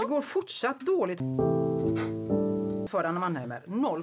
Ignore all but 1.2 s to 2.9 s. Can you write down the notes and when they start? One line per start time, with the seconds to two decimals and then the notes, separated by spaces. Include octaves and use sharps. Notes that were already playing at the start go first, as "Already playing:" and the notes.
Already playing: C3
1.39 E3 A3 E4 G4
1.84 A2
2.30 G3 D4 A4